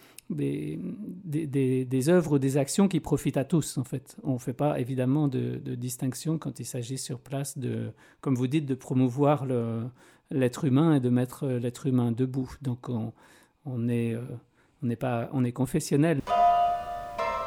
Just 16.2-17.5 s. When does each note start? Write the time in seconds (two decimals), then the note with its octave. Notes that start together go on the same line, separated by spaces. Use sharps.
16.27 B4 D5 D#5 F5
17.18 A#4 C5 D5 E5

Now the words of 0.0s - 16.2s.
des, des, des, œuvres ou des actions qui profitent à tous, en fait. On ne fait pas évidemment de, distinction quand il s'agit sur place de, comme vous dites, de promouvoir l'être humain et de mettre l'être humain debout. Donc on, on est, euh, on n'est pas, on est confessionnel,